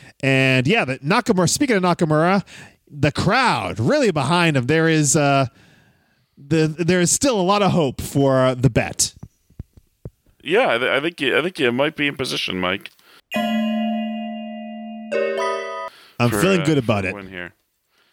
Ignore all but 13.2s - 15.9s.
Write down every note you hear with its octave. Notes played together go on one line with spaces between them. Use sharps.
A3 D#5 F5 B6 D#7 F7
G4 A#4 C#5 D5
E5 B5 D#6 B6